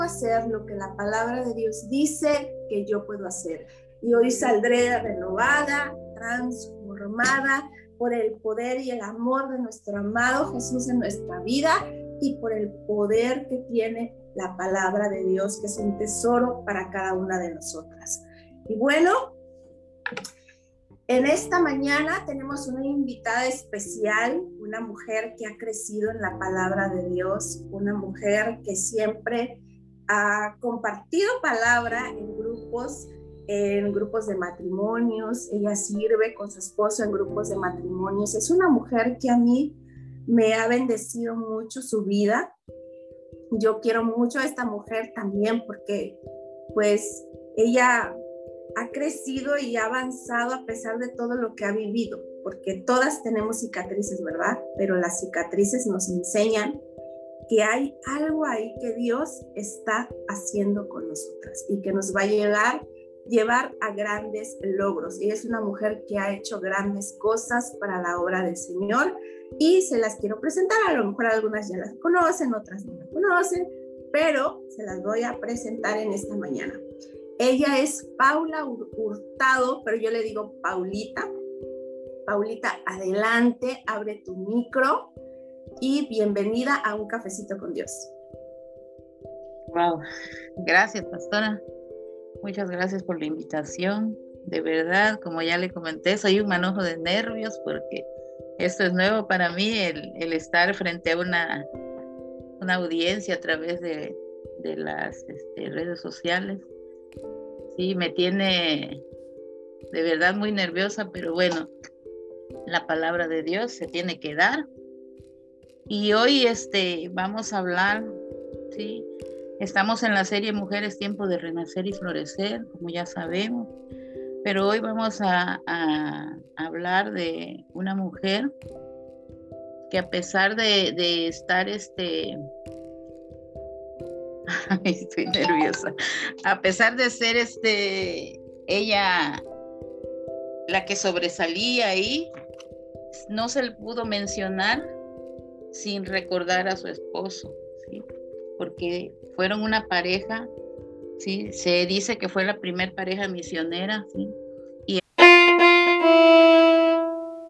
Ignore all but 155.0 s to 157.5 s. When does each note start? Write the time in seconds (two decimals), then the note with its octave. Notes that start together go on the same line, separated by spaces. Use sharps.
155.19 F4
155.60 F4
156.02 E4